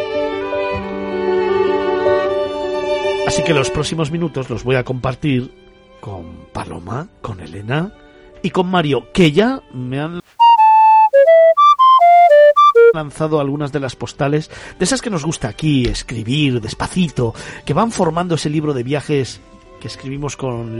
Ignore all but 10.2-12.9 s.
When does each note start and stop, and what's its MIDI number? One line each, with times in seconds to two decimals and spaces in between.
10.40 10.54 82
10.58 11.05 81
11.13 11.25 73
11.26 11.51 76
11.57 11.72 86
11.79 11.98 84
12.00 12.27 77
12.30 12.50 74
12.56 12.69 86
12.75 12.89 70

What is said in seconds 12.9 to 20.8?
lanzado algunas de las postales, de esas que nos gusta aquí escribir despacito, que van formando ese libro de viajes que escribimos con